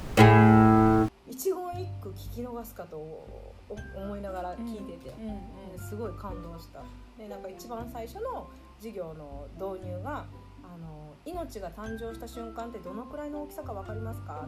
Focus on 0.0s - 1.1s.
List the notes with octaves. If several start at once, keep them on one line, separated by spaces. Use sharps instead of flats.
A2 E4 G#4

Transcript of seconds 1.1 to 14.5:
一言一句聞き逃すかとお思いながら聞いてて、すごい感動した。でなんか一番最初の授業の導入があの命が誕生した瞬間ってどのくらいの大きさか分かりますか？